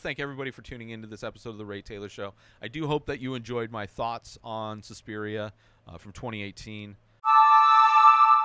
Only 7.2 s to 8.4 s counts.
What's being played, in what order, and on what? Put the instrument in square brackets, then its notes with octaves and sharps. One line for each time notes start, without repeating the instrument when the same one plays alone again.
[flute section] A5 D6 E6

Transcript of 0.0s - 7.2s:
to thank everybody for tuning into this episode of the Ray Taylor Show. I do hope that you enjoyed my thoughts on Suspiria uh, from 2018.